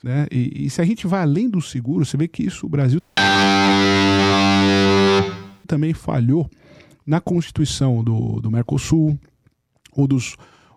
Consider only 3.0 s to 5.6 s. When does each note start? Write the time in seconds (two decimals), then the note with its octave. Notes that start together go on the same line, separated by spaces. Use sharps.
3.18 G2 G5